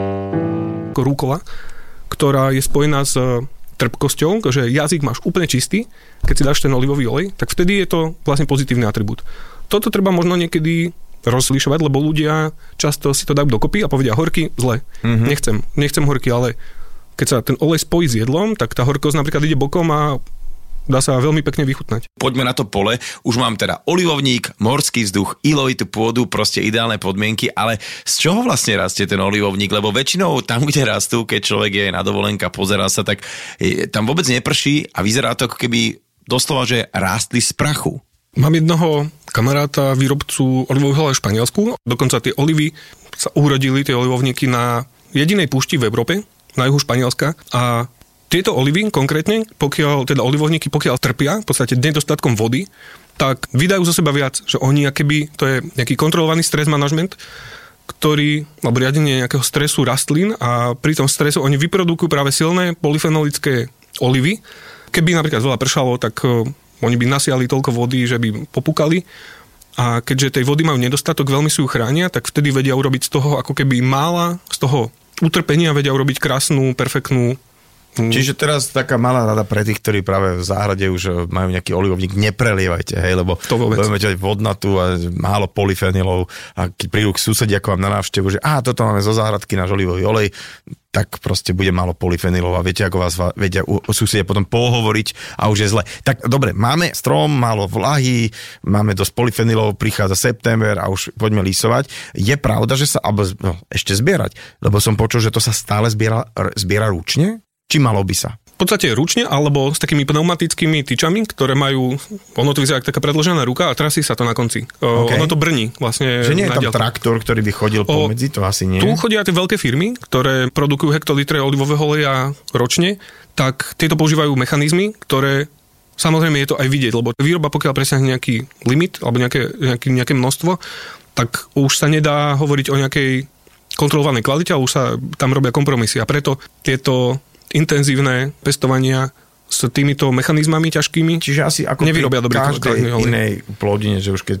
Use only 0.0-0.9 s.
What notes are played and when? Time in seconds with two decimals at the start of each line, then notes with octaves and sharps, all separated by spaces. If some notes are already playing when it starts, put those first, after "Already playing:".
Already playing: G2
0.33 A2 E3